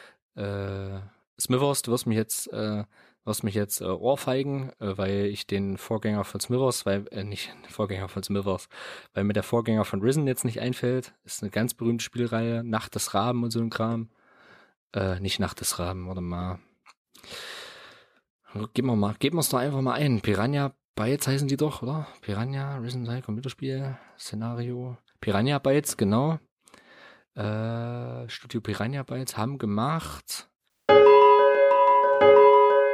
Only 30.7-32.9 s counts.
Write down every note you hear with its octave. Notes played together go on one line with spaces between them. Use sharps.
G#4 C#5
B5
B5
C#5
C#5
B5
B5
C#5
G#4 C#5
B5
B5
C#5